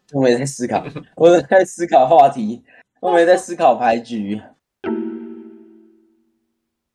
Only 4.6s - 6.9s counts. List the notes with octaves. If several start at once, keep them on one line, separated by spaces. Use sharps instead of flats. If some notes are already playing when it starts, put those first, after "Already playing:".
A3 A#3 E4 F#4 G4